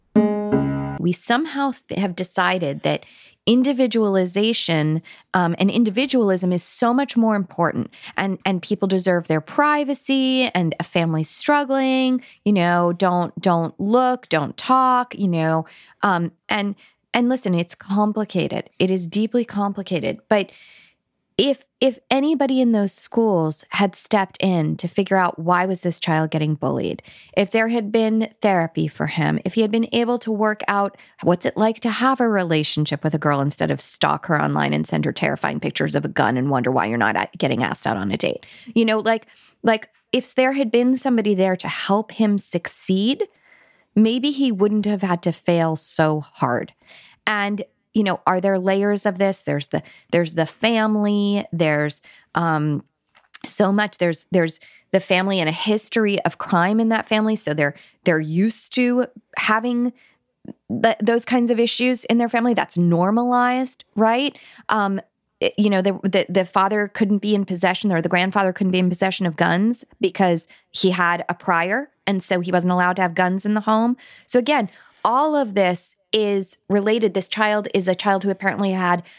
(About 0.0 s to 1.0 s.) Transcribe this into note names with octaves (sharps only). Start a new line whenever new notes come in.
G#3
C#2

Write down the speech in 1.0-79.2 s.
We somehow th- have decided that individualization um, and individualism is so much more important, and and people deserve their privacy. And a family struggling, you know, don't don't look, don't talk, you know, um, and and listen, it's complicated. It is deeply complicated, but if if anybody in those schools had stepped in to figure out why was this child getting bullied if there had been therapy for him if he had been able to work out what's it like to have a relationship with a girl instead of stalk her online and send her terrifying pictures of a gun and wonder why you're not uh, getting asked out on a date. You know like like if there had been somebody there to help him succeed maybe he wouldn't have had to fail so hard. And you know, are there layers of this? There's the there's the family, there's um so much. There's there's the family and a history of crime in that family. So they're they're used to having th- those kinds of issues in their family. That's normalized right? Um you know the, the the father couldn't be in possession or the grandfather couldn't be in possession of guns because he had a prior and so he wasn't allowed to have guns in the home. So again all of this is related. This child is a child who apparently had